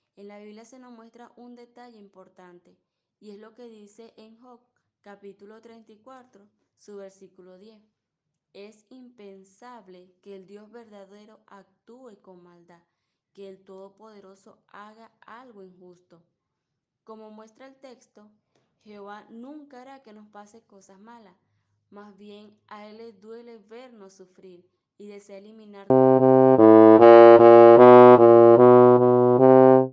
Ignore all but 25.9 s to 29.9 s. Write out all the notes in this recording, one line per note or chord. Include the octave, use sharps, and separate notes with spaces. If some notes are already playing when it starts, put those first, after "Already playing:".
Already playing: C3
C3
A2
A#2
A#2
B2
A#2
B2
B2
C3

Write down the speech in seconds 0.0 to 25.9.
en la Biblia se nos muestra un detalle importante y es lo que dice en Job capítulo 34, su versículo 10. Es impensable que el Dios verdadero actúe con maldad, que el Todopoderoso haga algo injusto. Como muestra el texto, Jehová nunca hará que nos pase cosas malas, más bien a Él le duele vernos sufrir y desea eliminar